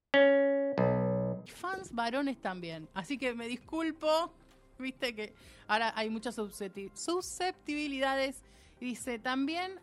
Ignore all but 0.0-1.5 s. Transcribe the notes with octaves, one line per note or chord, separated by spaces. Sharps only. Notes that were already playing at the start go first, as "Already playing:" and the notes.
C#4
B1